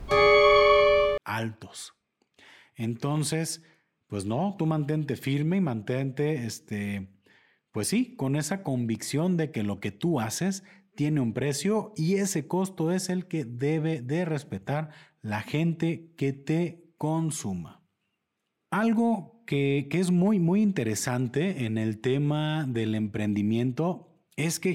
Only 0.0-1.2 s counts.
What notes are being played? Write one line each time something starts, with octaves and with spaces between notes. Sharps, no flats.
G#4 D5 C#6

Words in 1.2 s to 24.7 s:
altos. Entonces, pues no, tú mantente firme y mantente, este, pues sí, con esa convicción de que lo que tú haces tiene un precio y ese costo es el que debe de respetar la gente que te consuma. Algo que, es muy, muy interesante en el tema del emprendimiento es que